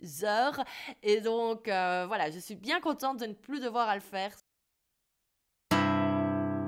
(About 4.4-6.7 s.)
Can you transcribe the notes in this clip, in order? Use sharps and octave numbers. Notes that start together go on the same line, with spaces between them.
G2 C3 E4